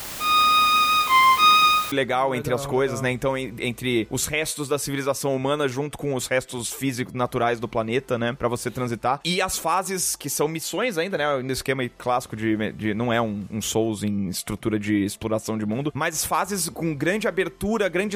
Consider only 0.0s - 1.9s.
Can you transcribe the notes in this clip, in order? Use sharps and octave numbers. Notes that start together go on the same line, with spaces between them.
D#6
C6
D#6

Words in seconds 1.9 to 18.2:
legal entre Legal, as coisas, legal. né? Então en- entre os restos da civilização humana junto com os restos físicos naturais do planeta, né, Pra você transitar. E as fases que são missões ainda, né, no esquema clássico de, de não é um, um Souls em estrutura de exploração de mundo, mas fases com grande abertura, grande